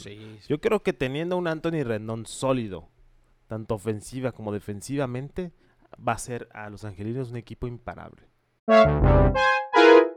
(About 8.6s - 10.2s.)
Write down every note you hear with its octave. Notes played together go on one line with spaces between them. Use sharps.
A3 C#5 E5 F5
D2
G1 E2 C3 G3
C5 G#5
E4 F4 G#4 A#4 B4 G#5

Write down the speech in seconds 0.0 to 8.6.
Sí, sí. Yo creo que teniendo un Anthony Rendón sólido, tanto ofensiva como defensivamente, va a ser a los Angelinos un equipo imparable.